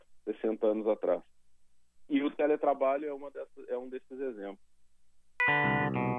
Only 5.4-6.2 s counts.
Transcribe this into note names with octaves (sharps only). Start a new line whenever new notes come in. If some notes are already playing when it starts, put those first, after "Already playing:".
Already playing: B4
D3
C2
C2
B2